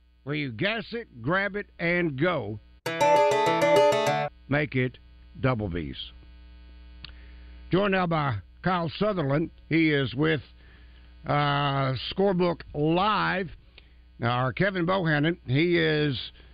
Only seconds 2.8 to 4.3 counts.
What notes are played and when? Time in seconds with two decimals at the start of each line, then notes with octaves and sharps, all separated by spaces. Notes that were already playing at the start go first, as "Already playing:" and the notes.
2.86 E3
3.01 D4
3.16 G#4
3.31 A3
3.46 E3
3.62 D4
3.76 G#4
3.92 A3
4.07 D3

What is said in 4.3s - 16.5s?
Make it Double B's. Joined now by Kyle Sutherland. He is with uh, Scorebook Live. Our Kevin Bohannon, he is